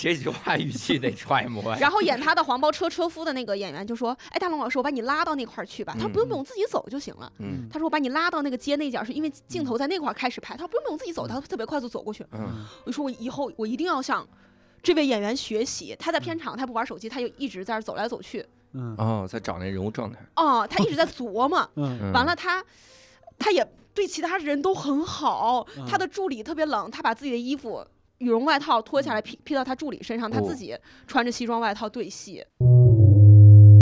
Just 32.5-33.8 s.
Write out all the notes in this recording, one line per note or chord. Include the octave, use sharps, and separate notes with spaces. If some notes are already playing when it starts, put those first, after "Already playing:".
B2
A2
G2
G#2